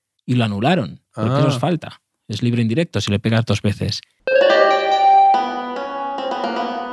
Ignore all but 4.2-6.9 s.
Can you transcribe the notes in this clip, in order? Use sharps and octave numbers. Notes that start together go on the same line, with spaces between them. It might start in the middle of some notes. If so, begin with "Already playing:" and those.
C5
C#5
F#4 D5
G4 D#5
G5
G5
B3
C#4
C4
B3
A#3
B3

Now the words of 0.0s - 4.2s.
y lo anularon, porque eso es ah. falta. Es libre indirecto si le pegas dos veces.